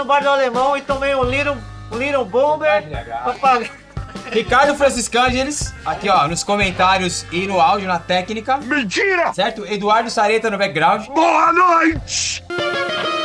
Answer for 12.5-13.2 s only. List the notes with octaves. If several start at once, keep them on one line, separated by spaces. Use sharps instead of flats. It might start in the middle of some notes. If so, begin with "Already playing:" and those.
Already playing: F4
D5
C#5
D#5
F4
E4 D#5